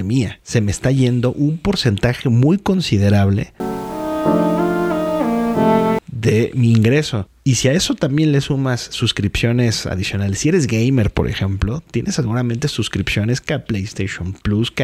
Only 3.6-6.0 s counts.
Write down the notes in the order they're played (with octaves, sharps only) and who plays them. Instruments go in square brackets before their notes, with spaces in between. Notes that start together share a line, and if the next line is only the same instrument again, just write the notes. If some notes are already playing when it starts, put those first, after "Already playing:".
Already playing: [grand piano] C#3 F#3 A3
[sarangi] D#4
[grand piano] F3 A3 D4
[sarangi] F4
D#4
A#3
[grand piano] C3 F3 G#3 [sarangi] A3